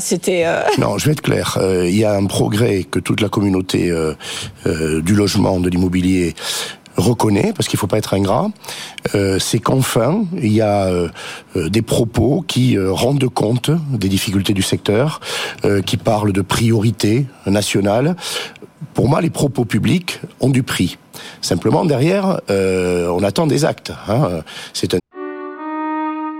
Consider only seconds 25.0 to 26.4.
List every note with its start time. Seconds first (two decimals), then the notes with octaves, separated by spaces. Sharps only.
25.13 D4 F#4
25.55 D#4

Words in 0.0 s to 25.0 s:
c'était. Euh, non, je vais être clair. Euh, il y a un progrès que toute la communauté du logement, de l'immobilier reconnaît, parce qu'il ne faut pas être ingrat, c'est qu'enfin, il y a des propos qui rendent compte des difficultés du secteur, qui parlent de priorité nationale. Pour moi, les propos publics ont du prix. Simplement, derrière, euh, on attend des actes. Hein. C'est un